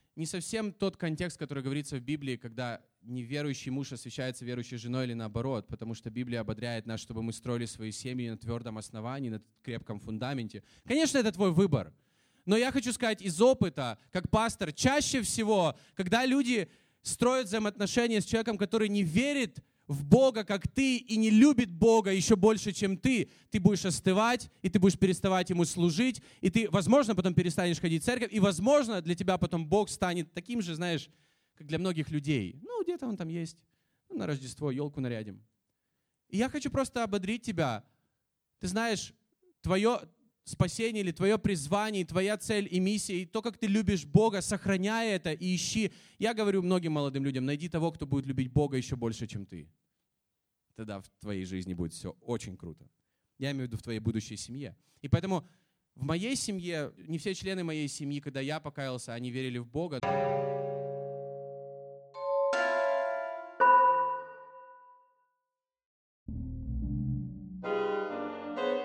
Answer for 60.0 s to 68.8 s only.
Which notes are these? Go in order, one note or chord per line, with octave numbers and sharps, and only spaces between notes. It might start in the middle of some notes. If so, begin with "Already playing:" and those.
C#3 G3 G#4 C#5 F5
C#5 A5 C6
E4 F4 F5
C5 B5
D#1 A3 C4
B1
C3 F#3 G#3 D4
F#3
G3 D#4 F4 G#4 B4
F#2 A#3 D4
B3 G#4 C5 C#5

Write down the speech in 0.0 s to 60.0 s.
не совсем тот контекст, который говорится в Библии, когда неверующий муж освещается верующей женой или наоборот, потому что Библия ободряет нас, чтобы мы строили свои семьи на твердом основании, на крепком фундаменте. Конечно, это твой выбор. Но я хочу сказать из опыта, как пастор, чаще всего, когда люди строят взаимоотношения с человеком, который не верит в Бога, как ты, и не любит Бога еще больше, чем ты, ты будешь остывать, и ты будешь переставать Ему служить, и ты, возможно, потом перестанешь ходить в церковь, и, возможно, для тебя потом Бог станет таким же, знаешь, как для многих людей. Ну, где-то он там есть. Ну, на Рождество елку нарядим. И я хочу просто ободрить тебя. Ты знаешь, твое спасение или твое призвание, твоя цель и миссия, и то, как ты любишь Бога, сохраняй это и ищи. Я говорю многим молодым людям, найди того, кто будет любить Бога еще больше, чем ты тогда в твоей жизни будет все очень круто. Я имею в виду в твоей будущей семье. И поэтому в моей семье, не все члены моей семьи, когда я покаялся, они верили в Бога,